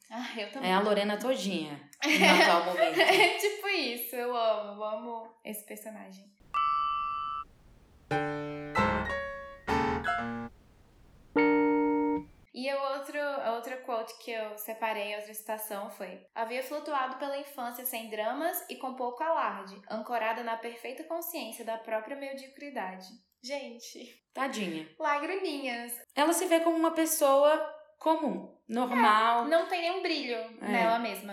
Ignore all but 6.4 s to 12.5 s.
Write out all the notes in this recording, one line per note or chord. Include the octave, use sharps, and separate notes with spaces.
D6 E6
D3 G5
D1 G#2 C5 A5 E6 B6
C#5 A#6
E1 D#2 C#3 A4
F5 E6 F#6 G#6
A#2
D4 A#4 A#5 C#7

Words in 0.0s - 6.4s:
Ah, eu também. É a Lorena todinha, no atual momento. É tipo isso, eu amo, eu amo esse personagem.